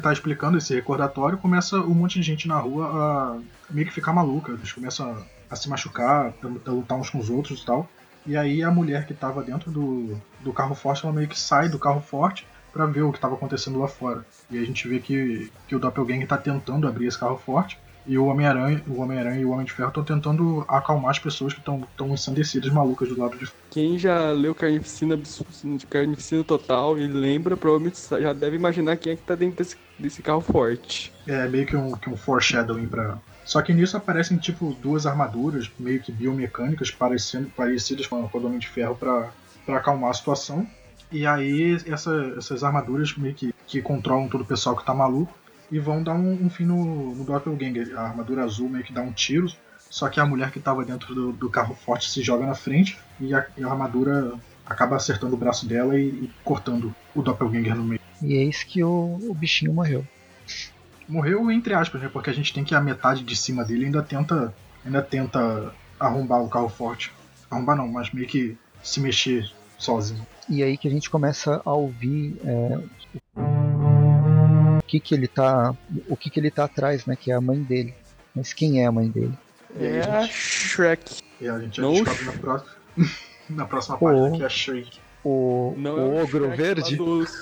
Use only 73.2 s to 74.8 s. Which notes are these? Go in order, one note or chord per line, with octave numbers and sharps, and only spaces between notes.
A#2 D3
A2 D3
A#2 D#3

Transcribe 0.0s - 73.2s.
tá explicando esse recordatório, começa um monte de gente na rua a meio que ficar maluca. Eles começam a, a se machucar, a, a lutar uns com os outros e tal. E aí a mulher que tava dentro do, do carro forte, ela meio que sai do carro forte pra ver o que tava acontecendo lá fora. E a gente vê que, que o Doppelganger tá tentando abrir esse carro forte. E o Homem-Aranha o Homem-Aranha e o Homem de Ferro estão tentando acalmar as pessoas que estão tão ensandecidas, malucas do lado de fora. Quem já leu Carnificina, Carnificina Total e lembra, provavelmente já deve imaginar quem é que tá dentro desse, desse carro forte. É meio que um, que um foreshadowing pra. Só que nisso aparecem tipo duas armaduras meio que biomecânicas parecendo, parecidas com a, do Homem de Ferro pra, pra acalmar a situação. E aí essa- essas armaduras meio que, que controlam todo o pessoal que tá maluco e vão dar um, um fim no, no Doppelganger. A armadura azul meio que dá um tiro, só que a mulher que tava dentro do, do carro forte se joga na frente e a, e a armadura acaba acertando o braço dela e, e cortando o Doppelganger no meio. E eis que o, o bichinho morreu. Morreu entre aspas, né? Porque a gente tem que a metade de cima dele ainda tenta. Ainda tenta arrombar o carro forte. Arrombar não, mas meio que se mexer sozinho. E aí que a gente começa a ouvir é, o